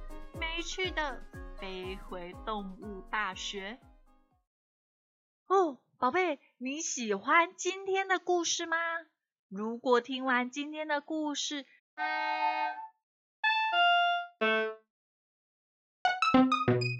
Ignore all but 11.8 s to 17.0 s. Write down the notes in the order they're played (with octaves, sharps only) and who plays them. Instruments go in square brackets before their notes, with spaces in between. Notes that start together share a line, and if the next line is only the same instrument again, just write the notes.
[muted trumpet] D#4 [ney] F#5 [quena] A5
[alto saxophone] A5
F5
A3
[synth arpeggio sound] F#5
E6
C4
D#6
B2
D#7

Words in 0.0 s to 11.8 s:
没趣的飞回动物大学。哦，宝贝，你喜欢今天的故事吗？如果听完今天的故事，